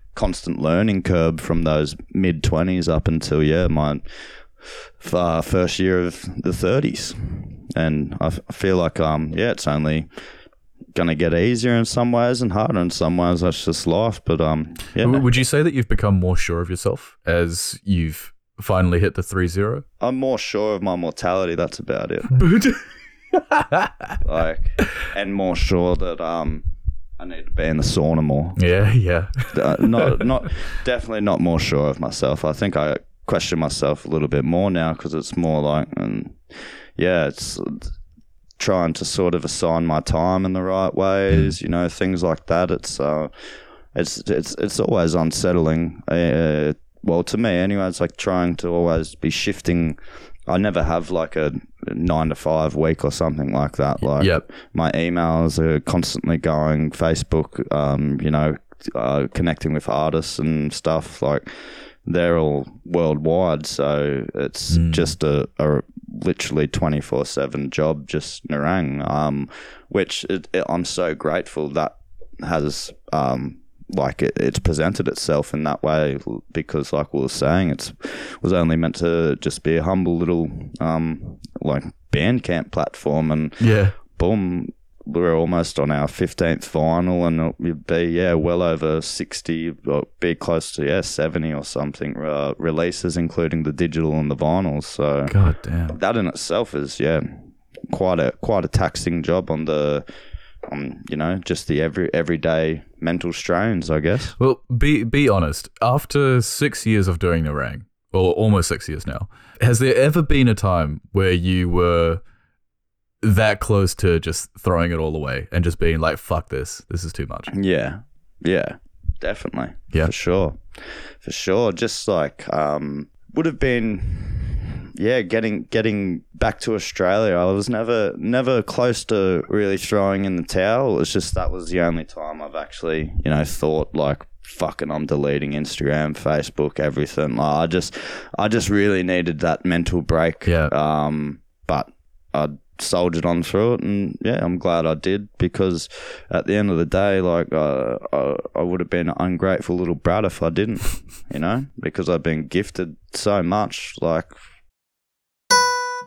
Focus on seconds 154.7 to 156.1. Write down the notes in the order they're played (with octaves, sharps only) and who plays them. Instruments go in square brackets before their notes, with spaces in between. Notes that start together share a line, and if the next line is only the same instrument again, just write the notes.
[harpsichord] B4